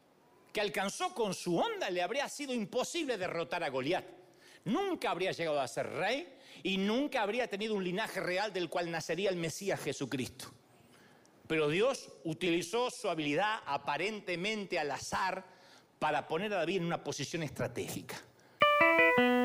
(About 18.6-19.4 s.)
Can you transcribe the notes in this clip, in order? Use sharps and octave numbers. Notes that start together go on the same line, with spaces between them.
D5
E4
B4
B3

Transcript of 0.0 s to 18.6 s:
que alcanzó con su onda, le habría sido imposible derrotar a Goliat. Nunca habría llegado a ser rey y nunca habría tenido un linaje real del cual nacería el Mesías Jesucristo. Pero Dios utilizó su habilidad aparentemente al azar para poner a David en una posición estratégica.